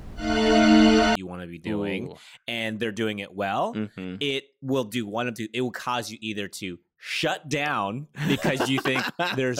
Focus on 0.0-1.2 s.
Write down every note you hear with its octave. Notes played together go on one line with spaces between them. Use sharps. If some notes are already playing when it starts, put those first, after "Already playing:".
A3 D#4 F5 F#6